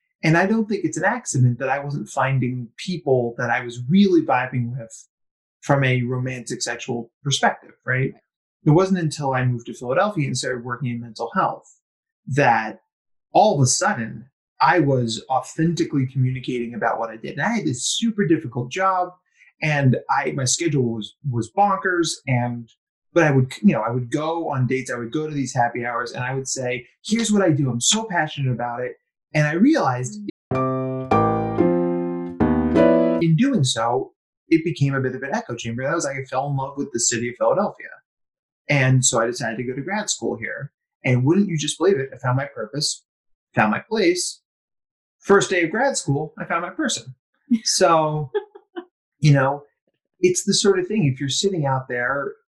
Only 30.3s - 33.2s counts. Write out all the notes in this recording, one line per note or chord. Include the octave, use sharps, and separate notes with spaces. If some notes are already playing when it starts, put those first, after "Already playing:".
C3 D6
A1 A#4 G5 D6
F3 C4 F4
D#2 D#3 B3
F3 B3 E4 B4 C#5 D5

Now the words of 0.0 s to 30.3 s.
And I don't think it's an accident that I wasn't finding people that I was really vibing with from a romantic sexual perspective, right? It wasn't until I moved to Philadelphia and started working in mental health that all of a sudden I was authentically communicating about what I did. And I had this super difficult job and I my schedule was was bonkers and but I would, you know, I would go on dates. I would go to these happy hours and I would say, here's what I do. I'm so passionate about it. And I realized mm.